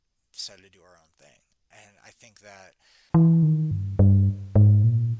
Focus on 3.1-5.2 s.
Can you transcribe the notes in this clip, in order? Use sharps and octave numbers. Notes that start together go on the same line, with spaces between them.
E3
D#3
G2
G2
G#2
A#2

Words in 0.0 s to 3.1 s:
decided to do our own thing and i think that